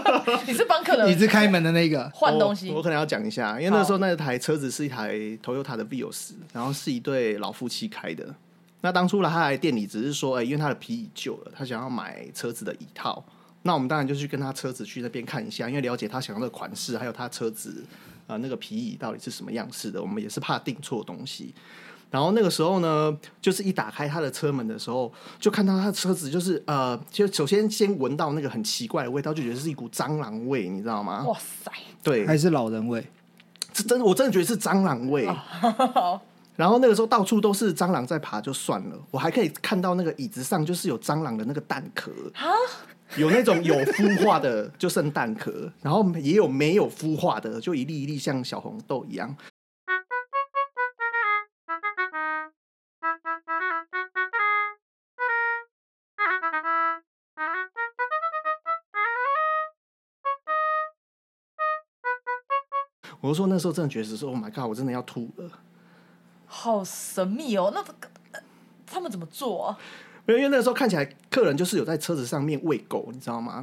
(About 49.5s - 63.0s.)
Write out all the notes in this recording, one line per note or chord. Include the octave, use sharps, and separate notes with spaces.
F#4
B4
C#5
C#5
B4
A#4
A#4
G#4
E4
G#4
F#4
D#4
E4
E4
E4
F#4
E4
F#4
F#4
A#4
G#4
B4
A#4
G#4
E4
F#4
E4
D#4
E4
D#4
E4
F#4
A#4
B4
D#5
E5
D#5
D#5
E5
G#4
A#4
B4
C#5
D#5
C#5
D#5
D#5
B4
B4
C#5
C#5